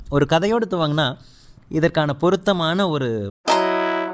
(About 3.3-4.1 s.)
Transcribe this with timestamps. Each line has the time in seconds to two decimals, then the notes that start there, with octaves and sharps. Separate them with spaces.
3.48 F#3 E4 D#5 A#5 C6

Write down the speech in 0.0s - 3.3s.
ஒரு கதையோடு துவங்கினா இதற்கான பொருத்தமான ஒரு